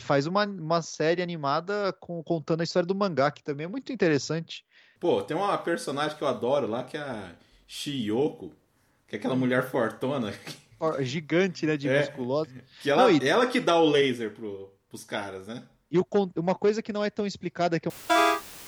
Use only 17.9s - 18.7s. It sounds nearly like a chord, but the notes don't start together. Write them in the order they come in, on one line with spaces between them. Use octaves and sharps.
E4 F5 G4 G#4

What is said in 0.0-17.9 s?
faz uma, uma série animada com, contando a história do mangá, que também é muito interessante. Pô, tem uma personagem que eu adoro lá, que é a Shiyoko, que é aquela mulher fortona, Ó, Gigante, né? De É. musculosa. que ela, Não, e- ela que dá o laser pro, pros caras, né? E o uma coisa que não é tão explicada, que é